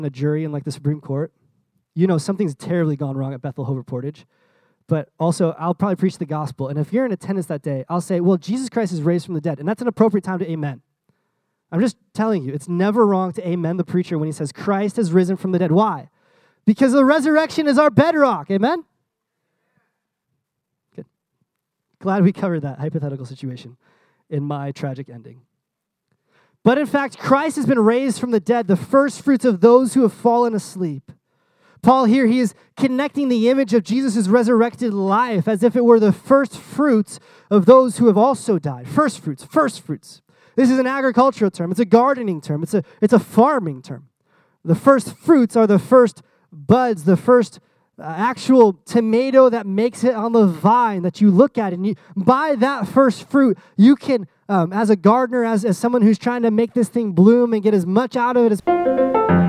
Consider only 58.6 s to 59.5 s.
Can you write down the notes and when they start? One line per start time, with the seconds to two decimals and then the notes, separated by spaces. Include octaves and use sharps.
58.67 F4
58.85 C4
58.97 C4
59.14 A4
59.29 F2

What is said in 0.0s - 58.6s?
a jury in like the Supreme Court, you know something's terribly gone wrong at Bethel Hover Portage. But also, I'll probably preach the gospel. And if you're in attendance that day, I'll say, Well, Jesus Christ is raised from the dead. And that's an appropriate time to amen. I'm just telling you, it's never wrong to amen the preacher when he says Christ has risen from the dead. Why? Because the resurrection is our bedrock. Amen? Good. Glad we covered that hypothetical situation in my tragic ending. But in fact, Christ has been raised from the dead, the first fruits of those who have fallen asleep. Paul here, he is connecting the image of Jesus' resurrected life as if it were the first fruits of those who have also died. First fruits, first fruits. This is an agricultural term, it's a gardening term, it's a, it's a farming term. The first fruits are the first buds, the first actual tomato that makes it on the vine that you look at. And you, by that first fruit, you can um, as a gardener, as, as someone who's trying to make this thing bloom and get as much out of it as